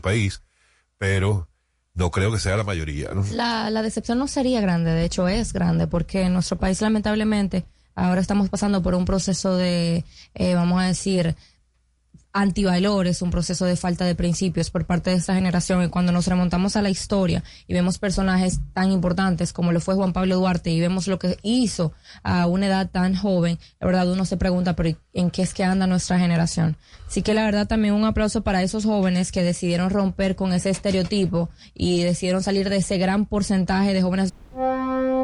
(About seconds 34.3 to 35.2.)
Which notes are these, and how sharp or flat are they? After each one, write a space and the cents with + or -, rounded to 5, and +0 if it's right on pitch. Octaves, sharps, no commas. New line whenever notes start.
C4 -10